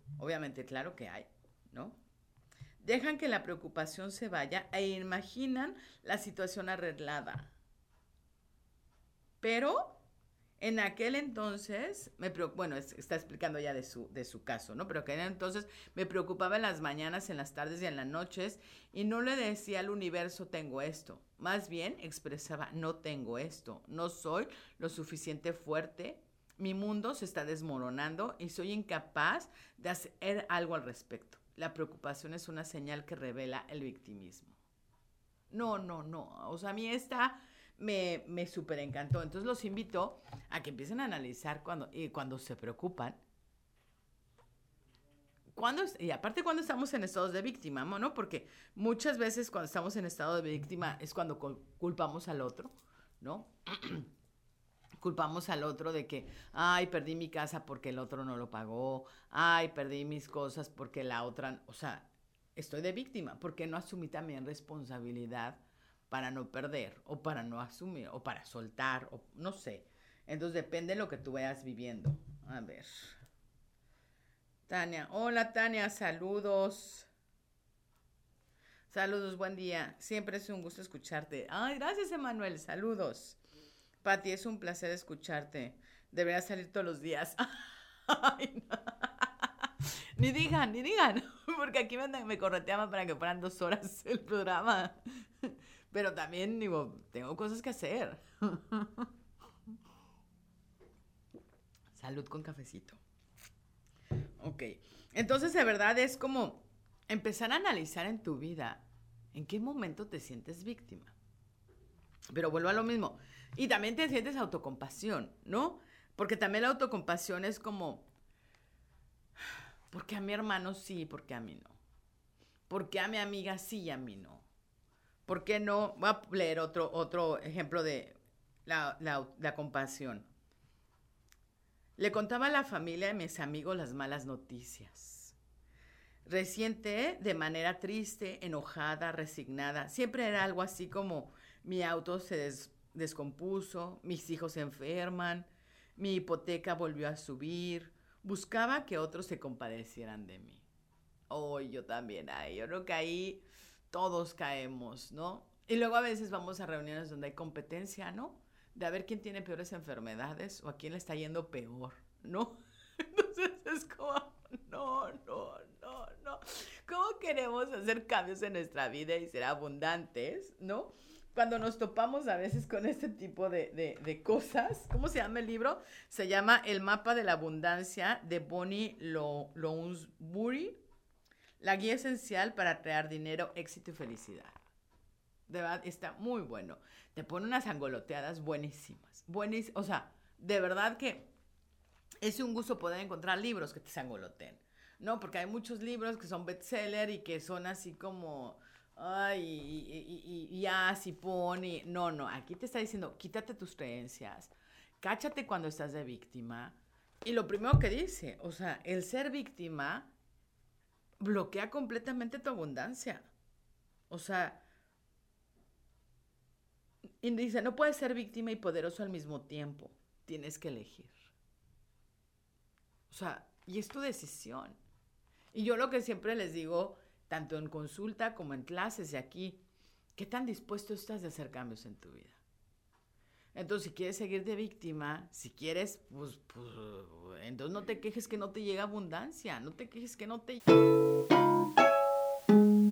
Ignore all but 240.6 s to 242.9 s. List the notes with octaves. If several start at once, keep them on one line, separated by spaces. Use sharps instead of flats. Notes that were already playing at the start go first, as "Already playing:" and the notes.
C#3 E4 A4 B4
C#2 D#4 F4 B5
C#5 E5 G#5
G#3